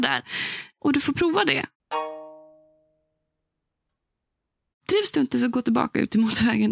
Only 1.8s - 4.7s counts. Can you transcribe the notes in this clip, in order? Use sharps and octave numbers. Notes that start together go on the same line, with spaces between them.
D#3 G#5 A#5 C#6